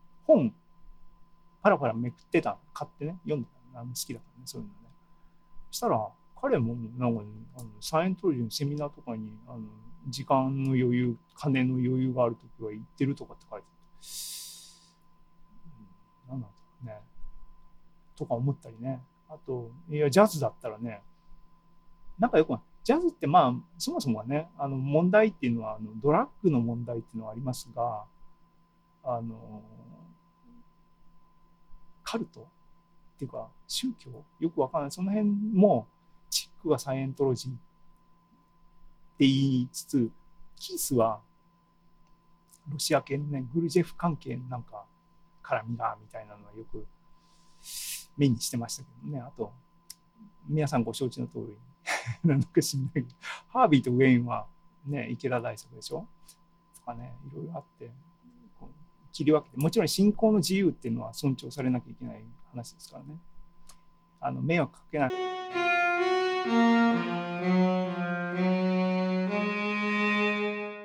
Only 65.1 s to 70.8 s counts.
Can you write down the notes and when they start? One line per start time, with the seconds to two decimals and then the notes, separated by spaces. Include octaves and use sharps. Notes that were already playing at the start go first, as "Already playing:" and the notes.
Already playing: F#4
65.52 F4
66.00 F#4
66.47 A#3
66.94 F3
67.41 F#3
67.88 F3
68.35 F#3
69.29 G#3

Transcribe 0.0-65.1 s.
本、パラパラめくってた、買ってね、読んでたあの好きだからね、そういうのね。そしたら、彼もなんか、ね、あのサイエントロジーのセミナーとかにあの時間の余裕金の余裕がある時は行ってるとかって書いてあって何なんだろうね。とか思ったりね。あといやジャズだったらねなんかよくないジャズってまあそもそもはねあの問題っていうのはあのドラッグの問題っていうのはありますがあのカルトっていうか宗教？よくわからない。その辺もチックはサイエントロジーって言い。つつ、キースはロシア系のね、グルジェフ関係なんか絡みがみたい。なのはよく目にしてましたけどね。あと、皆さんご承知の通り、なんか知んない。けど、ハービーとウェインはね、池田大作でしょとかね、い。ろい。ろあって、こう切り分けて、もちろん信仰の自由ってい。うのは尊重されなきゃい。けない。話ですからね。あの迷惑かけない。